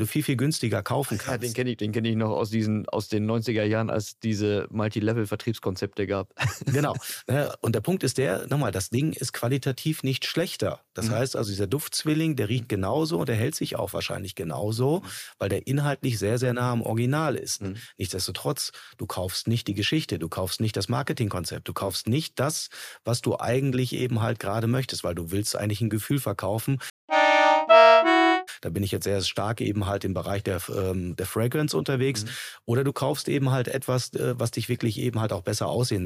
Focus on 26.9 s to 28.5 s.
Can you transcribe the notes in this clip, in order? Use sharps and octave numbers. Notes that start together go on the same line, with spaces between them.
D4 D#4 G5
A#3 E5
E4 F#4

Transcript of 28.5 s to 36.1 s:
Da bin ich jetzt sehr stark eben halt im Bereich der, ähm, der Fragrance unterwegs. Mhm. Oder du kaufst eben halt etwas, äh, was dich wirklich eben halt auch besser aussehen